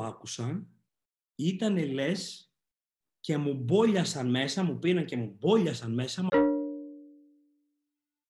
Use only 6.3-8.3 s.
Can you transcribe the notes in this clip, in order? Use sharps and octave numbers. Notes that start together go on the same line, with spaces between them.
D4 A#4 C#5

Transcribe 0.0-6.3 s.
άκουσα, ήταν λες και μου μπόλιασαν μέσα, μου πήραν και μου μπόλιασαν μέσα με